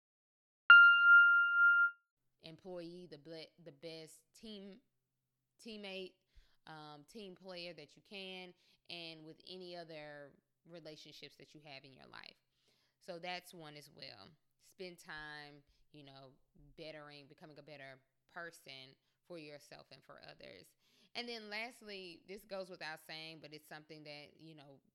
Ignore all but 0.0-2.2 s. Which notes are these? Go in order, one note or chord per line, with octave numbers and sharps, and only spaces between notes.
F6